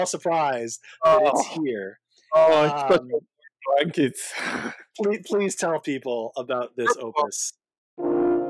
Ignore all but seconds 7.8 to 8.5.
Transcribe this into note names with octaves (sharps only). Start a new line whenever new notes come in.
C3 D#3 D4 F4